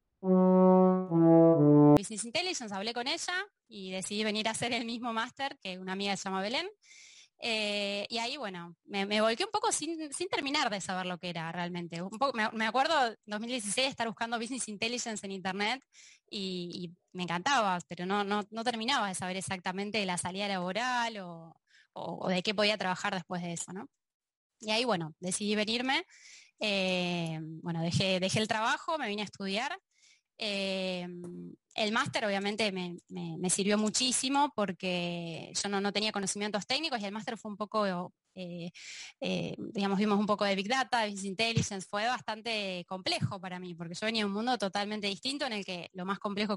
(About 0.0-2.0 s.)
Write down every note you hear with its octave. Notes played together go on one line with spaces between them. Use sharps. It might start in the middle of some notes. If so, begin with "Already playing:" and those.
F#3
E3
D3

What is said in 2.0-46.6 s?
Business Intelligence, hablé con ella y decidí venir a hacer el mismo máster que una amiga se llama Belén. Eh, y ahí, bueno, me, volqué un poco sin, terminar de saber lo que era realmente. Un poco, me, acuerdo en 2016 estar buscando Business Intelligence en Internet y, me encantaba, pero no, no, terminaba de saber exactamente la salida laboral o, o, de qué podía trabajar después de eso, ¿no? Y ahí, bueno, decidí venirme. Eh, bueno, dejé, dejé el trabajo, me vine a estudiar. Eh, el máster obviamente me, sirvió muchísimo porque yo no, no, tenía conocimientos técnicos y el máster fue un poco eh, digamos, vimos un poco de Big Data, Business Intelligence, fue bastante complejo para mí, porque yo venía de un mundo totalmente distinto en el que lo más complejo